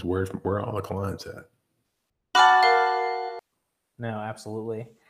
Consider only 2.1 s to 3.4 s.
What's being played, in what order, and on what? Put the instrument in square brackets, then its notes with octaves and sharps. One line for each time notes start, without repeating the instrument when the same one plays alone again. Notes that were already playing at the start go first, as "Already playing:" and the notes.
[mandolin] F#4 A5 [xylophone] B5 D6 F6
[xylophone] A#4 F5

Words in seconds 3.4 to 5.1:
No, absolutely.